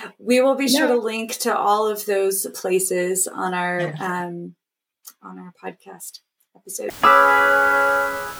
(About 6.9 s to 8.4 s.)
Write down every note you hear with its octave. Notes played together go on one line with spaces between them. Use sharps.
C#4 G#4 B4 C#5 D6 E6